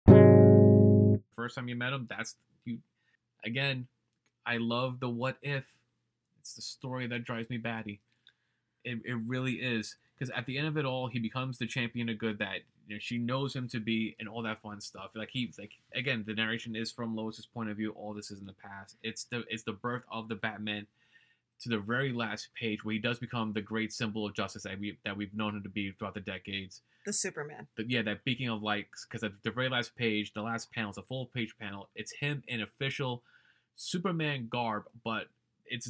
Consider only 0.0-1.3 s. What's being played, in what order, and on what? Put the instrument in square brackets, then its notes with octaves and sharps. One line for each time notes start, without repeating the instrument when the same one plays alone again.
[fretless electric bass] G#2 C3 F#3 G#3